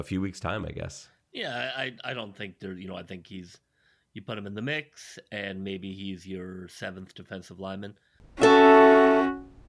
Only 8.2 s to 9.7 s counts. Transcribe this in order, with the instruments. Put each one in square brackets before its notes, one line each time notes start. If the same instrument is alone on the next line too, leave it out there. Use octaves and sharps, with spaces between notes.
[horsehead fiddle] C#4 F#4 [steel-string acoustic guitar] A4 E5